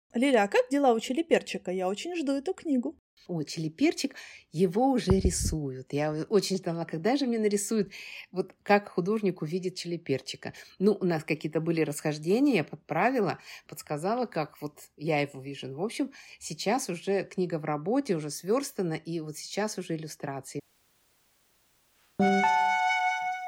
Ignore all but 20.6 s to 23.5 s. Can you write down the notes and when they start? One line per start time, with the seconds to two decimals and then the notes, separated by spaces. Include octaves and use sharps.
22.20 G3 F#5
22.44 A5